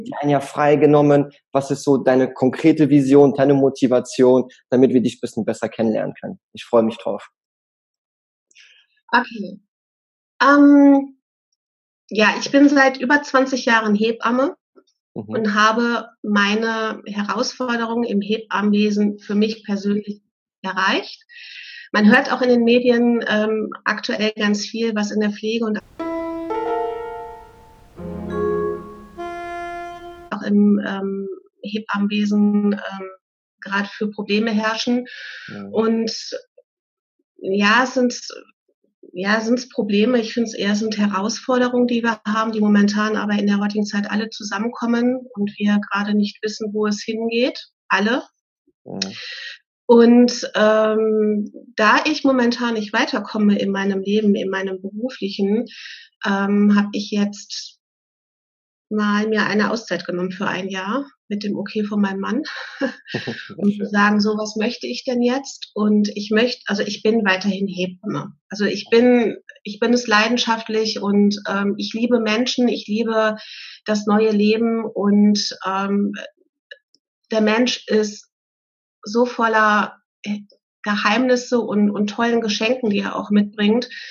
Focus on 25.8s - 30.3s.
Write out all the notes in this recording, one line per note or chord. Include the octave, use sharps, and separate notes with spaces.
E4
A4 A#4
A4 A#4 F5
E2 F3 G#3
F4 G#4 C#6
F4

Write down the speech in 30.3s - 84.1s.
auch im ähm, Hebammenwesen ähm, gerade für Probleme herrschen. Mhm. Und ja, es sind ja, sind es Probleme. Ich finde es eher sind Herausforderungen, die wir haben, die momentan aber in der heutigen Zeit alle zusammenkommen und wir gerade nicht wissen, wo es hingeht. Alle. Mhm. Und ähm, da ich momentan nicht weiterkomme in meinem Leben, in meinem beruflichen, ähm, habe ich jetzt mal mir eine Auszeit genommen für ein Jahr mit dem Okay von meinem Mann und zu sagen, so was möchte ich denn jetzt? Und ich möchte, also ich bin weiterhin Hebamme. Also ich bin, ich bin es leidenschaftlich und ähm, ich liebe Menschen, ich liebe das neue Leben und ähm, der Mensch ist so voller äh, Geheimnisse und, und tollen Geschenken, die er auch mitbringt.